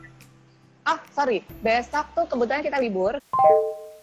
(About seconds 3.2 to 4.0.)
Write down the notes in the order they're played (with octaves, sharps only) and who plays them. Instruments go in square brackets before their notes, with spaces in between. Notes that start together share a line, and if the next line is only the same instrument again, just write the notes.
[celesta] C6
G5
D#5
A4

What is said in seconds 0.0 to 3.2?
Ah, sorry. Besok tuh kebetulan kita libur.